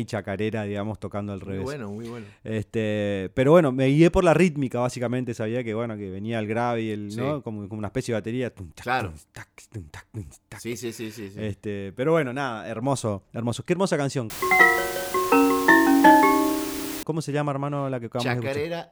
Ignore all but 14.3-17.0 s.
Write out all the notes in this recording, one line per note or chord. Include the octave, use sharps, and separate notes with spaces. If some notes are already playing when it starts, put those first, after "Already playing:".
F#4
F#5
F4 A#4 F5
C#5
C#5
F#4
C#4 A#4 A#5
F#4
E4 F#4 E5
C#4
D#4 C#5 D#5
G4